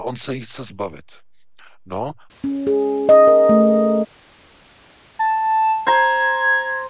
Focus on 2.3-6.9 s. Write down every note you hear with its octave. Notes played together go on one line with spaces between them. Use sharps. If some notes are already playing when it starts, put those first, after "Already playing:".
C#4
G#4
D#5
A#4
A3
A5
C5 A#5 G#6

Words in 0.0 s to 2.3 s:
on se jí chce zbavit. No,